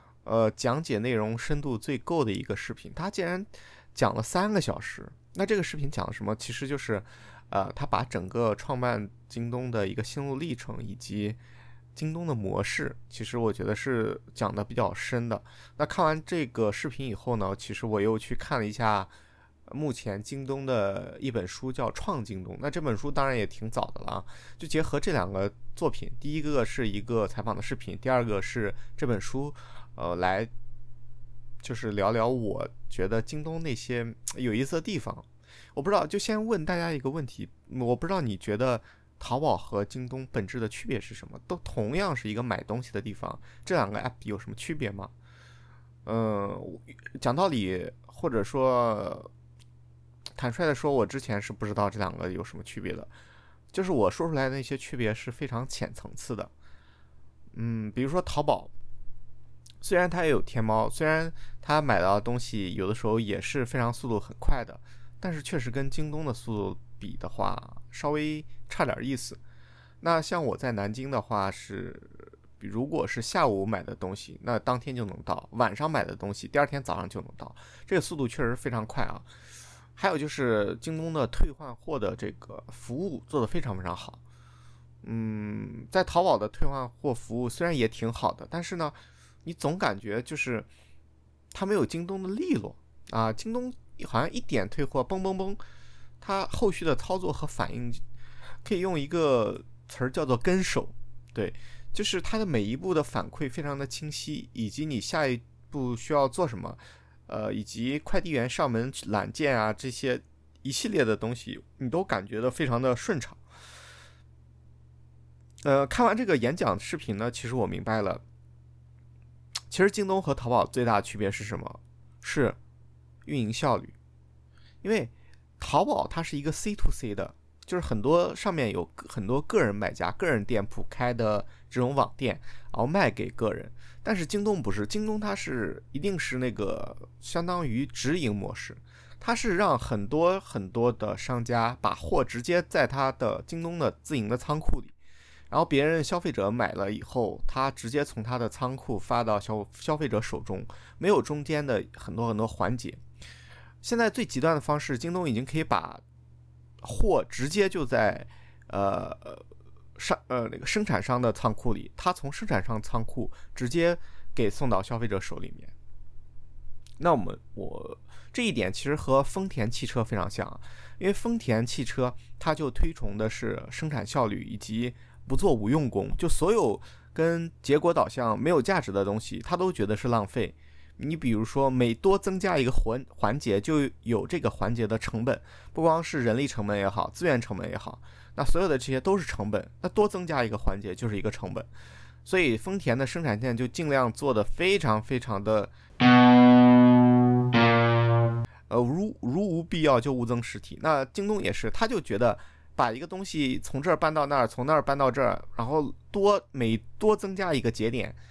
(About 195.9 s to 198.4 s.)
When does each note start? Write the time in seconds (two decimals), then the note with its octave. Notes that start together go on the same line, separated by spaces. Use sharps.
196.01 B2
197.54 A#2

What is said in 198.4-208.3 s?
呃，如如无必要就勿增实体。那京东也是，他就觉得把一个东西从这儿搬到那儿，从那儿搬到这儿，然后多每多增加一个节点，